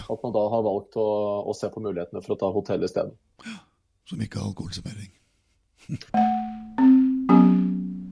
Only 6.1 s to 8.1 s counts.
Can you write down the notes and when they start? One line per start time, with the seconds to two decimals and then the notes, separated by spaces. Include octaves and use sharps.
6.14 A3 F#5
6.78 C4
7.29 F#3 B3 C#4 G4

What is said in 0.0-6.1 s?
At man da har valgt å, å, se på mulighetene for å ta hotell isteden. Ja, som ikke har alkoholservering.